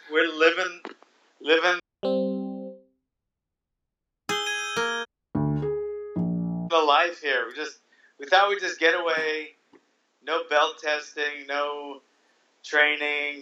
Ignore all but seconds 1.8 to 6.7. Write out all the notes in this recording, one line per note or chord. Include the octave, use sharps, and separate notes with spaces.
G3 C4
G#4 E6 G6 G7
G#6 D#7
A#3
D2
G#4
A#1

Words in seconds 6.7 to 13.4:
the life here. We just we thought we'd just get away, no belt testing, no training,